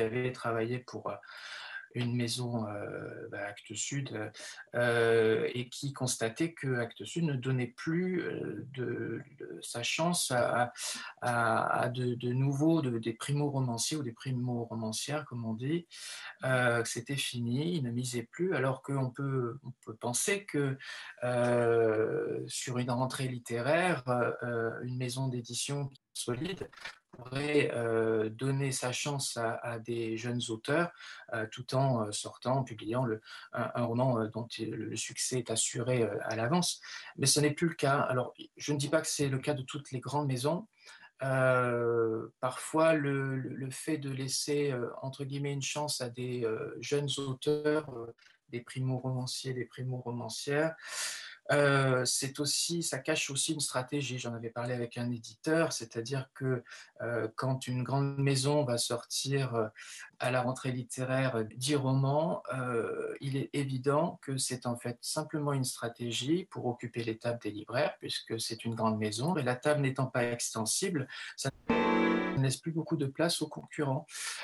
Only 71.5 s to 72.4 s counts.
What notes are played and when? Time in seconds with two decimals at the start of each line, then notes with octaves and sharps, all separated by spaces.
71.70 F#3 A#3 D4 E4 G4 A4 B4 C5